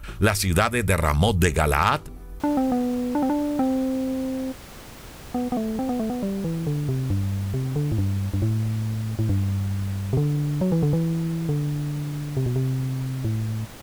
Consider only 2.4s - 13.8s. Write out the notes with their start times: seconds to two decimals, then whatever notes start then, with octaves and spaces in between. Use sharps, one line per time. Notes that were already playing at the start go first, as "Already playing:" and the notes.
2.44 D4
2.57 C4
2.72 B3
3.15 D4
3.22 C4
3.30 D4
3.59 C4
5.34 B3
5.52 B3
5.57 A3
5.79 C4
5.89 B3
6.00 A3
6.10 B3
6.23 G3
6.44 E3
6.67 D3
6.89 C3
7.10 G2
7.54 C3
7.76 D3
7.92 A2
7.98 G2
8.34 G2
8.42 A2
9.19 A2
9.29 G2
10.13 C3
10.17 D3
10.61 F#3
10.72 E3
10.83 D3
10.93 E3
11.49 D3
12.37 C3
12.46 B2
12.56 C3
13.25 A2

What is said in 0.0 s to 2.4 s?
las ciudades de Ramot de Galaad,